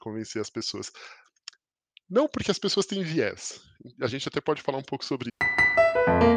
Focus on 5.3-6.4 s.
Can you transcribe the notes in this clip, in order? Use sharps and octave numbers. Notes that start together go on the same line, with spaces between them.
B6
B6
E5
B4
F2
A#3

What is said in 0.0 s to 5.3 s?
convencer as pessoas. Não porque as pessoas têm viés. A gente até pode falar um pouco sobre